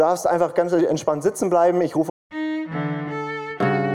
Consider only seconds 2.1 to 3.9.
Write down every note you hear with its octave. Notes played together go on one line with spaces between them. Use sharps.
D#4
D3 E3
A4
G2 C#3 F#4